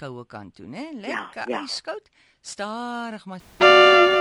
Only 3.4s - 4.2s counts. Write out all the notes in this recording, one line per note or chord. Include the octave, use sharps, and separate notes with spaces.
F#4 D5 F5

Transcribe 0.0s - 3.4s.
koue kant toe, né? Lekker ja. yskoud. Stadig maar